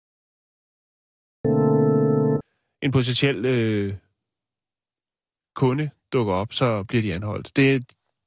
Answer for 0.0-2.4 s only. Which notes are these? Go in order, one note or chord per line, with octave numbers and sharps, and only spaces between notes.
B2 D3 A3 A#3 C4 A4